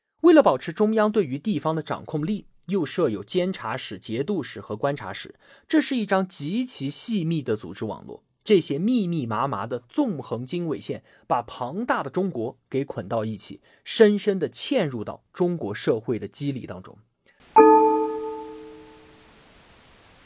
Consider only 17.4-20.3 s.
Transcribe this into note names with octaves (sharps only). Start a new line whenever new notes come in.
D#4 A4 A5